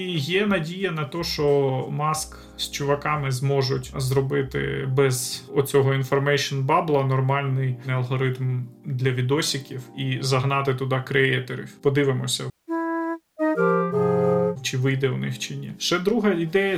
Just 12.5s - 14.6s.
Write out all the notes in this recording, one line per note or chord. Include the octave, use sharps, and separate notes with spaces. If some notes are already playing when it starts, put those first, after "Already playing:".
E4
D#4 D#5
F3 G4 A#4
G#2 C3 F3 G#4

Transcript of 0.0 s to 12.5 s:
є надія на те, що Маск з чуваками зможуть зробити без оцього information bubble а нормальний алгоритм для відосиків і загнати туди креаторів. Подивимося,